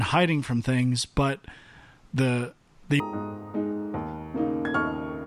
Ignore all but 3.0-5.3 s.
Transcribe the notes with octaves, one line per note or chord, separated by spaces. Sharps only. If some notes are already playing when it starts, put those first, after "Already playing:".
Already playing: G#3 D#4 A#5 D#6
G#2
G#3 D#4
D#2
C#3 A#3 D#4
G#6
D#2 C#6 F6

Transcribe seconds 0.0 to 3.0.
hiding from things. But the the